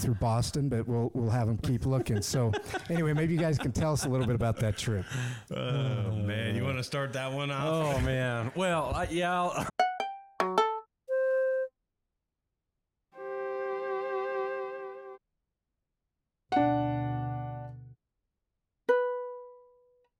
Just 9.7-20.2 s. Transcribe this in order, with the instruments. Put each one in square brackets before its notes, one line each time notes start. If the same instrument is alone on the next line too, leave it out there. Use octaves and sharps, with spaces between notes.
[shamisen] F#5
G5
F#3
A4
[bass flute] C5
[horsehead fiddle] G4 C5
[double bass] D2 B2 [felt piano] D4 F#5
[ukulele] B4